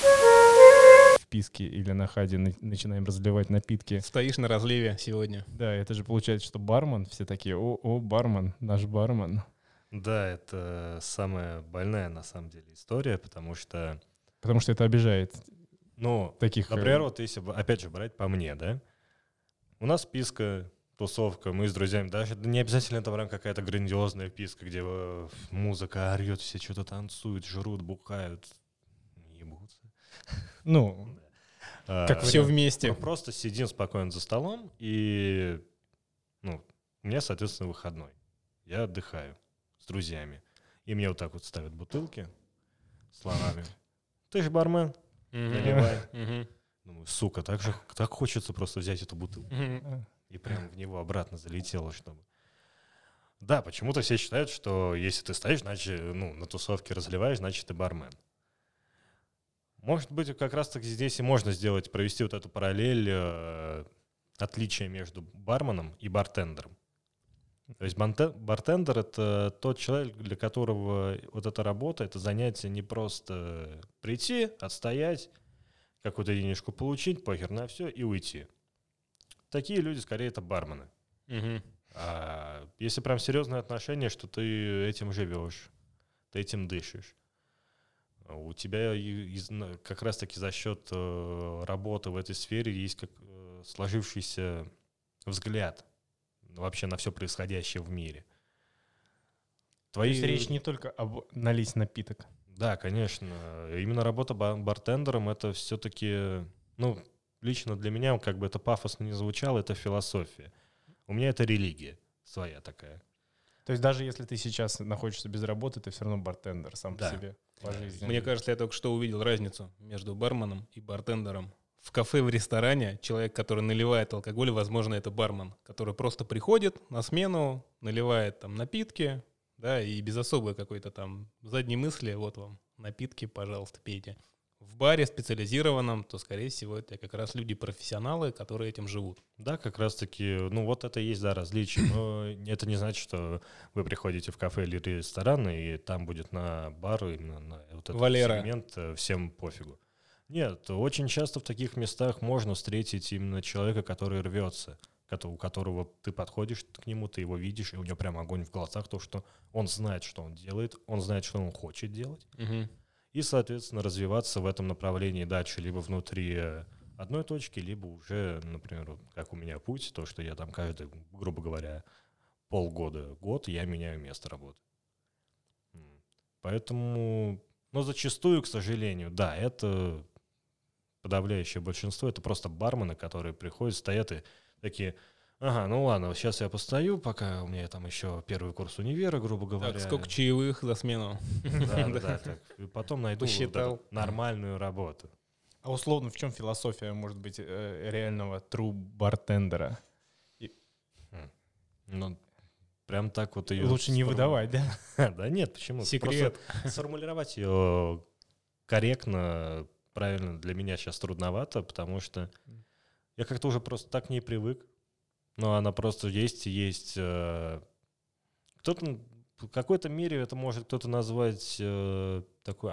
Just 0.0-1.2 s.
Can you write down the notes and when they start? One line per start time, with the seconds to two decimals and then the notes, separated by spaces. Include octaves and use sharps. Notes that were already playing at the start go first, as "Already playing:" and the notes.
0.03 C#5
0.21 A#4
0.56 C5
0.70 C#5
0.83 C5
0.97 C#5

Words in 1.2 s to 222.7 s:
вписке или на хаде на- начинаем разливать напитки, Стоишь на разливе сегодня. да, это же получается, что бармен, все такие, о, о, бармен, наш бармен. Да, это самая больная на самом деле история, потому что, Потому что это обижает ну, таких... э, например, вот если, опять же, брать по мне, да, у нас писка, тусовка, мы с друзьями, даже не обязательно это прям какая-то грандиозная писка, где э, музыка орет, все что-то танцуют, жрут, бухают, ебутся. Ну, А, Как Все вариант. вместе. Мы просто сидим спокойно за столом, и, ну, у меня, соответственно, выходной. Я отдыхаю друзьями. И мне вот так вот ставят бутылки словами. Ты же бармен, наливай. Думаю, сука, так же так хочется просто взять эту бутылку. И прям в него обратно залетело, чтобы... Да, почему-то все считают, что если ты стоишь, значит, ну, на тусовке разливаешь, значит, ты бармен. Может быть, как раз-таки здесь и можно сделать, провести вот эту параллель э, отличия между барменом и бартендером. То есть бартендер— это тот человек, для которого вот эта работа, это занятие не просто прийти, отстоять, какую-то денежку получить, похер на все и уйти. Такие люди, скорее, это бармены. Мгм. А если прям серьезное отношение, что ты этим живешь, ты этим дышишь. У тебя как раз-таки за счет э, работы в этой сфере есть как э, сложившийся взгляд вообще на все происходящее в мире. То Твои... есть речь не только об налить напиток. Да, конечно. Именно работа ба- бартендером это все-таки, Ну, лично для меня, как бы это пафосно не звучало, это философия. У меня это религия своя такая. То есть даже если ты сейчас находишься без работы, ты все равно бартендер сам Да. по себе по жизни. Мне кажется, я только что увидел разницу между барменом и бартендером. В кафе, в ресторане человек, который наливает алкоголь, возможно, это бармен, который просто приходит на смену, наливает там напитки, да, и без особой какой-то там задней мысли, вот вам напитки, пожалуйста, пейте. В баре специализированном, то, скорее всего, это как раз люди-профессионалы, которые этим живут. Да, как раз-таки, ну вот это и есть, да, различие. Но это не значит, что вы приходите в кафе или ресторан, и там будет на бар именно на вот этот Валера. сегмент э, всем пофигу. Нет, очень часто в таких местах можно встретить именно человека, который рвется, у которого ты подходишь к нему, ты его видишь, и у него прям огонь в глазах, то, что он знает, что он делает, он знает, что он хочет делать, и, соответственно, развиваться в этом направлении дальше, либо внутри э, одной точки, либо уже, например, вот как у меня путь, то, что я там каждый, грубо говоря, полгода, год я меняю место работы. Поэтому, но зачастую, к сожалению, да, это подавляющее большинство, это просто бармены, которые приходят, стоят и такие, ага, ну ладно, сейчас я постою, пока у меня там еще первый курс универа, грубо говоря. Так, сколько чаевых за смену? Да, да, так. И потом найду нормальную работу. А условно, в чем философия, может быть, э, реального true бартендера? Ну, прям так вот ее... Лучше не выдавать, да? Да нет, почему? Секрет. Сформулировать ее корректно, правильно для меня сейчас трудновато, потому что я как-то уже просто так к ней привык. Но она просто есть и есть. э, Кто-то в какой-то мере это может кто-то назвать э, такой